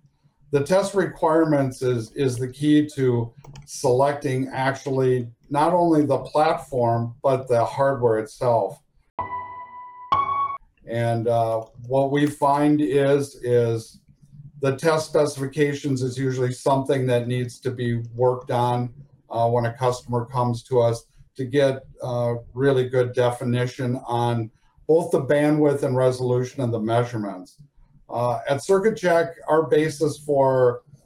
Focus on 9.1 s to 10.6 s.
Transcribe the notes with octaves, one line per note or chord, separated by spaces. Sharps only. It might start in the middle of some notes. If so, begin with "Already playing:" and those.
B5
C#6